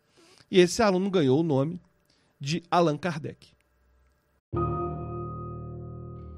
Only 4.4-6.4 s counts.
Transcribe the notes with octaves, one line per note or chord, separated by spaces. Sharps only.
D#1 F4 D#6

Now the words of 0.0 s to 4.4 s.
E esse aluno ganhou o nome de Allan Kardec.